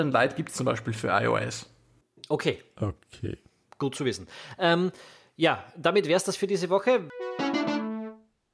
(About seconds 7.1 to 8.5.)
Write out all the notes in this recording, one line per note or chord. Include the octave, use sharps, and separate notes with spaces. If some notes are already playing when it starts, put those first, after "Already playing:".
Already playing: B4
F#4
C#4 E4
D4
A3
D4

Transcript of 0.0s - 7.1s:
Than Light gibt es zum Beispiel für iOS. Okay. Okay. Gut zu wissen. Ähm, ja, damit wäre es das für diese Woche.